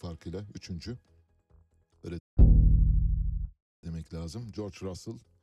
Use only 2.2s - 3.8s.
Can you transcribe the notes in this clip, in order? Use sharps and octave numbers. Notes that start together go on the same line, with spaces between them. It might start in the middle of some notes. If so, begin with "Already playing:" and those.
D#1 G#1 D#2